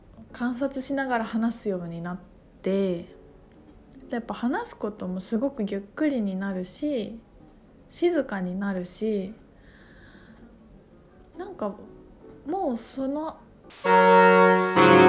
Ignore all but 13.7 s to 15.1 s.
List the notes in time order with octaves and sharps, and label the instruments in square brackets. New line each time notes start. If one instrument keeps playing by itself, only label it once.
[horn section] F#3 A#4 C#5
G#2 C#3 F3 F#3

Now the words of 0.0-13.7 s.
う観察しながら話すようになってやっぱ話すこともすごくゆっくりになるし静かになるしなんかもうその